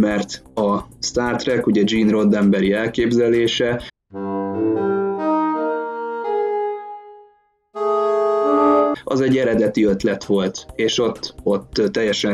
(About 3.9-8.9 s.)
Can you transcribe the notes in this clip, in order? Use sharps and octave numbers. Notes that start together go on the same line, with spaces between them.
G2
A2
G3
D#4
A#3
G#4
A3 G#4
D4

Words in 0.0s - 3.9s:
mert a Star Trek, ugye Gene Roddenberry elképzelése,